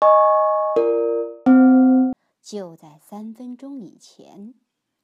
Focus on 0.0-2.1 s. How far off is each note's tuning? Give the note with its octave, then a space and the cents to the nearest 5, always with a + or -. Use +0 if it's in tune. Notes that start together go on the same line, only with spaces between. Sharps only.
D#5 +0 G#5 +0 C#6 -10
F4 -30 A#4 -10 D5 +0
C4 -25 C5 +0 F#5 +0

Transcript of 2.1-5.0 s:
就在三分钟以前。